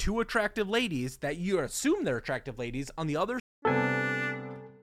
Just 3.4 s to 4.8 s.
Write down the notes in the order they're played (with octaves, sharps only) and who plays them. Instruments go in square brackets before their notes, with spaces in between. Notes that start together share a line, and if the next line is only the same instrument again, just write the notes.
[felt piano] C3 G3 B3 [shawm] D4 [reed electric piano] A4 G#5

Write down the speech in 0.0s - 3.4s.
two attractive ladies that you assume they're attractive ladies on the other